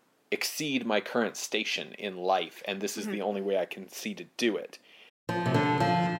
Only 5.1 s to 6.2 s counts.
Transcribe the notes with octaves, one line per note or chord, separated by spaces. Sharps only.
F3
C3
D3
F3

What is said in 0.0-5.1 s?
exceed my current station in life and this is the only way i can see to do it.